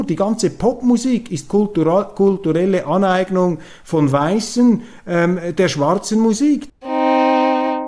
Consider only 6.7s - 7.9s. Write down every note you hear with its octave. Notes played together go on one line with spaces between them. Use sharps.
C4 D#4